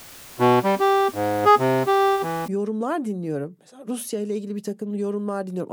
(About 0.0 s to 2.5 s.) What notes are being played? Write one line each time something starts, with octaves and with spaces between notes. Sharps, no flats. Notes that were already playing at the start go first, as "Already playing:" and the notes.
B2
G3
G4
G#2
G#4
C3
G4
E3